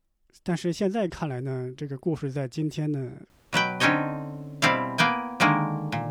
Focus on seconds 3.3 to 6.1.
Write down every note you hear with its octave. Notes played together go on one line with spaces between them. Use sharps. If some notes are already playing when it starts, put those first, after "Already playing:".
B2 F#3 B4 G5
D3 C4 C#4 D#4 C#5 D#5
B2 G3 C4 E4 F5
A#3 B3 G5 G#5
D3 D#3 G#3 A#3
A#2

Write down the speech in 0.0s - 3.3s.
但是现在看来呢，这个故事在今天呢，